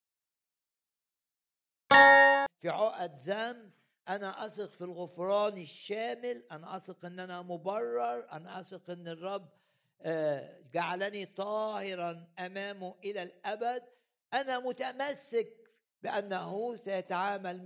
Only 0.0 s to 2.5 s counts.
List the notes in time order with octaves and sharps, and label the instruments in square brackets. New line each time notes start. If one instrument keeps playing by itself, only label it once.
[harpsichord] C#4 [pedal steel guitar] C#5 A#5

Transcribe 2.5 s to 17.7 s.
في عقد ذنب أنا أثق في الغفران الشامل أنا أثق إن أنا مبرر أنا أثق إن الرب آه، جعلني طاهرا أمامه إلى الأبد. أنا متمسك بأنه سيتعامل